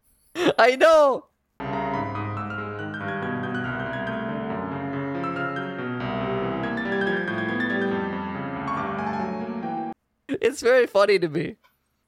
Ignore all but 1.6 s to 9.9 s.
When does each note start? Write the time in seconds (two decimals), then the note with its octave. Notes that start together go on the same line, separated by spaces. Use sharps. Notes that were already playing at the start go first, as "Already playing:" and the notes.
Already playing: C2 C#3 A5
1.73 C#3 A#5
1.94 G#2 B5
2.15 G#2 D#6
2.37 G#2 E6
2.50 F6
2.58 G#3
2.79 D#3 F#6
2.94 G6
3.00 G2
3.08 G#6
3.22 B2 G#6
3.43 B2 G6
3.55 F#6
3.64 C2 F6
3.80 G6
3.86 C2
3.93 G#6
4.07 A3 G6
4.29 D3
4.50 F#2
4.71 C#3
4.93 C#3
5.15 F3
5.24 E6
5.36 C#3 F6
5.56 F#3 G6
5.78 B2
6.00 C2
6.21 C3
6.42 E3
6.63 A#3 G#6
6.77 A6
6.85 G3
6.92 G#6
7.01 G6
7.07 F3 G#6
7.17 G6
7.28 A2 G6
7.38 G#6
7.49 B3 G#6
7.60 A6
7.70 G3 G#6
7.82 G6
7.91 F2
8.12 F2
8.35 C#3
8.56 D2
8.68 C#6
8.76 G2 D6
8.98 A3 G#5
9.07 A5
9.13 G#5
9.19 F#3
9.41 A#3
9.63 E3 G5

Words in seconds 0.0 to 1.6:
I know.